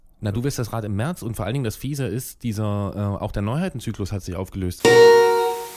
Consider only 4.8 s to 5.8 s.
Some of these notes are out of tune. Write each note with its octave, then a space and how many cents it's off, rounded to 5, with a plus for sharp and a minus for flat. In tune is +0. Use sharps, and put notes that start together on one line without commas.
F#4 +0 A#4 +0